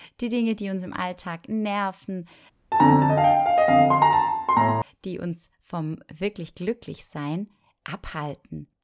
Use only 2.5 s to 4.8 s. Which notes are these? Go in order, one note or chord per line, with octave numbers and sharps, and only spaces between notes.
A5
F2 D3 A#5
A5
D#5
F5
G5
F5
D#5
F2 D3 F5
C6
A#5
A5
C6
A2 A#5